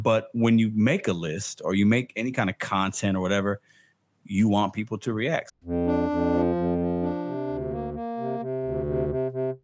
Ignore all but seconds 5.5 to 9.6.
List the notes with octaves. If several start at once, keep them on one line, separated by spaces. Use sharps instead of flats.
F2
D4
F2
F3
F2
F3
D4
C3
D2
A#3
A#3
C3
C3
D2
C3
C3
C3